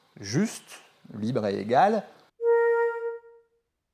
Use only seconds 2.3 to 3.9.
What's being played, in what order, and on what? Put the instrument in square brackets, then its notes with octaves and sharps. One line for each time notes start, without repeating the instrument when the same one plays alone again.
[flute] A#4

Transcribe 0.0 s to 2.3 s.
justes, libres et égales,